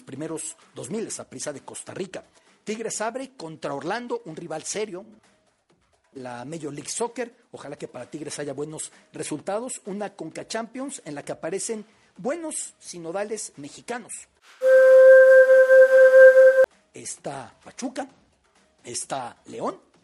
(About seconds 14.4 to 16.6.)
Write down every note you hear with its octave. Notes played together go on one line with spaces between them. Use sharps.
C5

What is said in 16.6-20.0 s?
Está Pachuca, está León